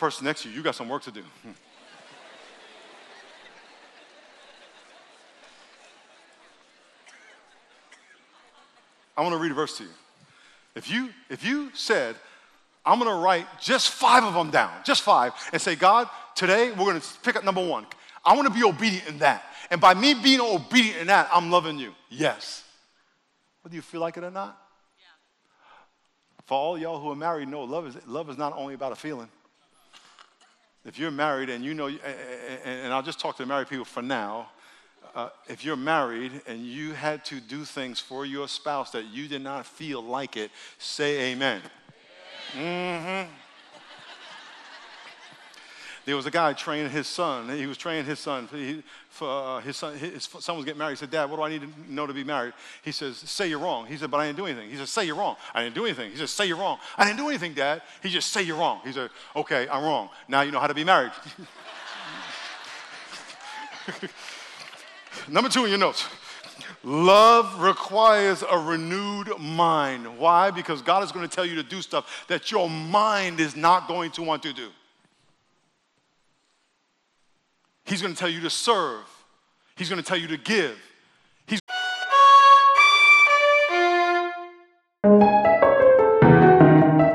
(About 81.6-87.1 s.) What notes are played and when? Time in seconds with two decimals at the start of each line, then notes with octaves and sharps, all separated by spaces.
81.71 F#5
82.10 C#5
82.76 D6
83.29 D5
83.70 F4
85.04 G#3
85.21 G#5
85.45 E5
85.62 C#5
85.80 C5
85.99 A4
86.22 E2
86.42 F#4
86.60 D#3
86.82 D#3
86.99 E5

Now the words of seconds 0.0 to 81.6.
person next to you, you got some work to do. I want to read a verse to you. If you, if you said, I'm going to write just five of them down, just five, and say, God, today we're going to pick up number one. I want to be obedient in that. And by me being obedient in that, I'm loving you. Yes. Whether you feel like it or not. For all y'all who are married, know love is, love is not only about a feeling. If you're married and you know, and I'll just talk to married people for now, uh, if you're married and you had to do things for your spouse that you did not feel like it, say amen. Mm-hmm. There was a guy training his son. He was training his son. He, for, uh, his, son his son was getting married. He said, Dad, what do I need to know to be married? He says, Say you're wrong. He said, But I didn't do anything. He says, Say you're wrong. I didn't do anything. He says, Say you're wrong. I didn't do anything, Dad. He just say you're wrong. He said, Okay, I'm wrong. Now you know how to be married. Number two in your notes. Love requires a renewed mind. Why? Because God is going to tell you to do stuff that your mind is not going to want to do. He's going to tell you to serve. He's going to tell you to give. He's